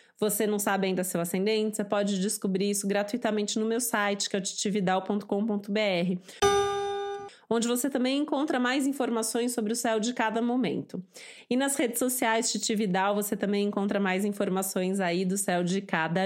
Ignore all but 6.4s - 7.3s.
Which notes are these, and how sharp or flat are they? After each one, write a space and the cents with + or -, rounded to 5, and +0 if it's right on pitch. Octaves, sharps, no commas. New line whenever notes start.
G4 +40 F#5 +0